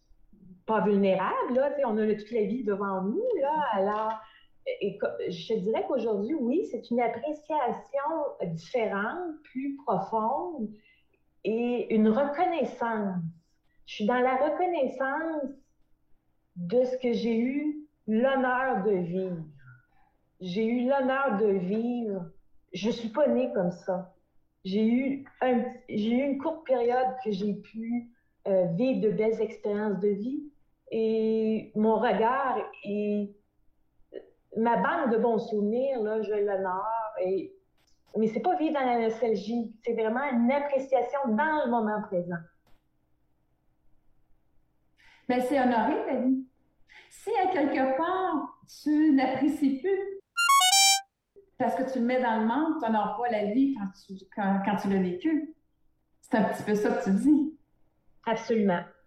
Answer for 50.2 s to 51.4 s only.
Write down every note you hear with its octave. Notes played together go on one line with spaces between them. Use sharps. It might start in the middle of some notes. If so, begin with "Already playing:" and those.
F6
C#6
F#5
G5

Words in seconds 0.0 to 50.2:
pas vulnérable, là, on a toute la vie devant nous, là, alors, je dirais qu'aujourd'hui, oui, c'est une appréciation différente, plus profonde et une reconnaissance. Je suis dans la reconnaissance de ce que j'ai eu l'honneur de vivre. J'ai eu l'honneur de vivre. Je suis pas née comme ça. J'ai eu, un, j'ai eu une courte période que j'ai pu euh, vivre de belles expériences de vie, et mon regard et ma banque de bons souvenirs, là, je l'honore. Et... Mais c'est pas vivre dans la nostalgie, c'est vraiment une appréciation dans le moment présent. Mais c'est honorer ta vie. Si à quelque part, tu n'apprécies plus